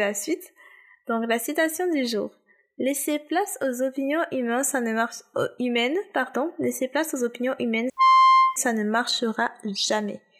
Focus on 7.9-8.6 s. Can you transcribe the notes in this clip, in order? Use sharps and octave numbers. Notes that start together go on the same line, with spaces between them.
C6